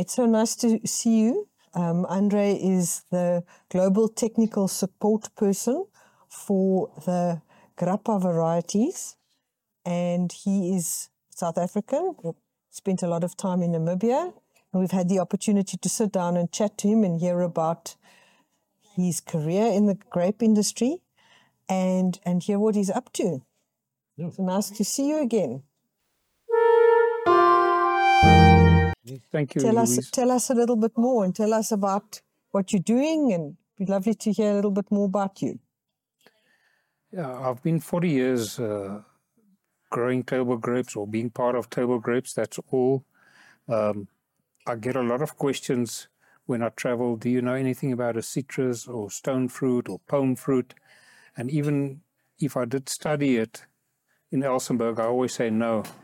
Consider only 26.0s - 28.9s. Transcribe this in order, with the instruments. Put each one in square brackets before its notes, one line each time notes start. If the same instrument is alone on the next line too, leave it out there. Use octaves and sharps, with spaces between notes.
[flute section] A4 A#4
[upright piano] F4 [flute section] G4 C6 D6
[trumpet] G5
[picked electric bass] F2 E3 G#3 [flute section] A#4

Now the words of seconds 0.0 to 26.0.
It's so nice to see you. Um, Andre is the global technical support person for the grapa varieties, and he is South African. Spent a lot of time in Namibia, and we've had the opportunity to sit down and chat to him and hear about his career in the grape industry, and and hear what he's up to. Yeah. So nice to see you again.